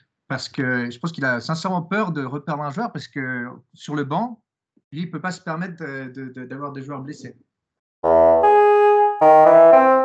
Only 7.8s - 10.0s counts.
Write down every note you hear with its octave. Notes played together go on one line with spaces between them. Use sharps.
E2
G#4
D#3
E3
C4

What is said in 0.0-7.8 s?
Parce que je pense qu'il a sincèrement peur de reperdre un joueur, parce que sur le banc, lui, il ne peut pas se permettre de- de- de- d'avoir des joueurs blessés.